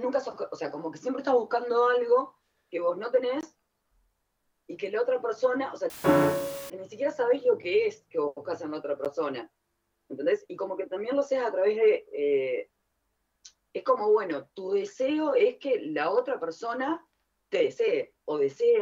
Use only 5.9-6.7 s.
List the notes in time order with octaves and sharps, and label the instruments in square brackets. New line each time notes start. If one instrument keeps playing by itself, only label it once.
[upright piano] F#1 F2 D3 C#5